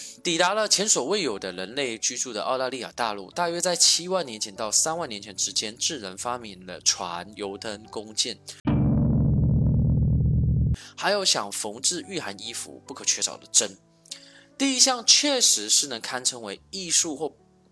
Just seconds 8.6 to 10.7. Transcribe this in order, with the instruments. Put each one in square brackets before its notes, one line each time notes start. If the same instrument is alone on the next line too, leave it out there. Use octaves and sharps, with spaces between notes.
[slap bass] D#1 C#2 A#3 D4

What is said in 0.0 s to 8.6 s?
抵达了前所未有的人类居住的澳大利亚大陆，大约在七万年前到三万年前之间，智人发明了船、油灯、弓箭，